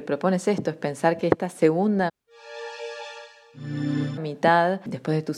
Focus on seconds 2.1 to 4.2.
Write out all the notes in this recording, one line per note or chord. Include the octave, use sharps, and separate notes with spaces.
A#4 D5 G#5 A5
A#2 D3 C4 D4 A6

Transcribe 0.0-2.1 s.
propone es esto, es pensar que esta segunda